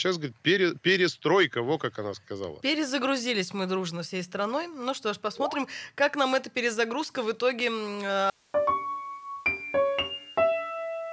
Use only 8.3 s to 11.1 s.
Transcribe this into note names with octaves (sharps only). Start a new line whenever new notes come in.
D5
C#6
D7
C#5
F7
E5